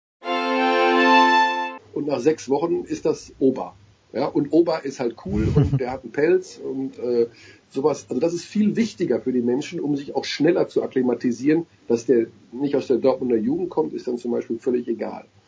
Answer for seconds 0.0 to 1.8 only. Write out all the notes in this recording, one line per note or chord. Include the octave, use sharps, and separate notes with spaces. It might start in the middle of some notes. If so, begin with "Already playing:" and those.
C4 F4 A4 F5
G5
A5